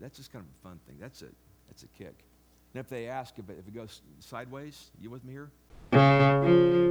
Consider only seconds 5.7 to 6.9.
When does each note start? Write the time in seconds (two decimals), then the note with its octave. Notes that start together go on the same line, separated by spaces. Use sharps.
5.92 C#3
6.42 F3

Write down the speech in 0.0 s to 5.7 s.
That's just kind of a fun thing. That's a, that's a kick. And if they ask if it, if it goes sideways, you with me here?